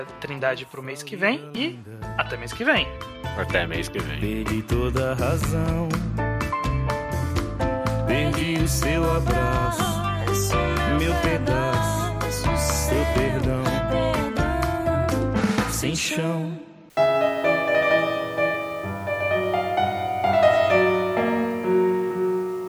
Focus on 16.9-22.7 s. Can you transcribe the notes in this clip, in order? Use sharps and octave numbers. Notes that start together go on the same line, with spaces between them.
C#3 E5
D#5
E3 D5
D5
D#5
D5
E3 D#5
E3 D5
G2
D5
D5
F#3 D#5
F5
G2 F#5
G2 F5
E5
D#5
E5
F#3 D5
A#3
F#3
F#3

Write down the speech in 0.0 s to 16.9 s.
Trindade pro mês que vem e até mês que vem. Até mês que vem. Perdi toda a razão. Perdi o seu abraço, meu pedaço, seu perdão. Sem chão,